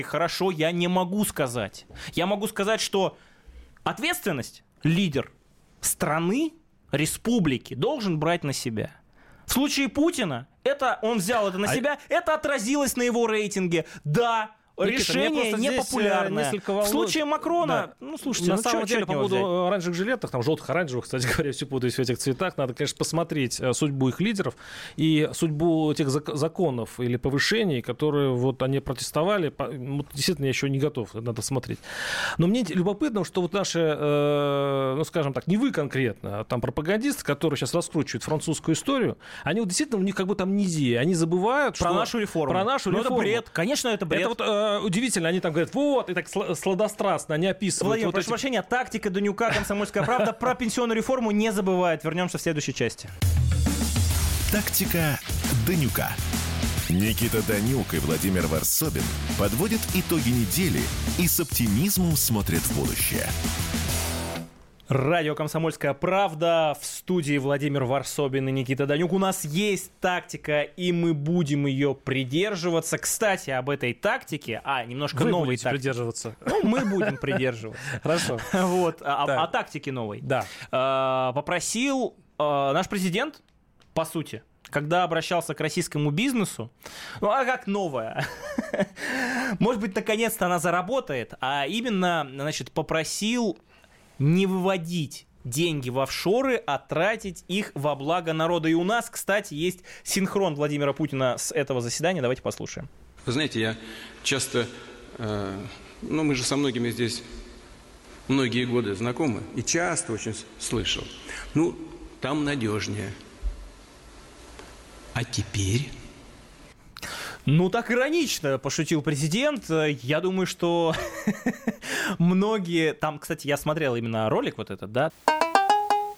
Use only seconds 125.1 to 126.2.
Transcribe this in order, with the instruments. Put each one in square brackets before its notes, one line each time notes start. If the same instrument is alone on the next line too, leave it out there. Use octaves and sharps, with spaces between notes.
[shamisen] D#4
E4
G4
G#4
G#4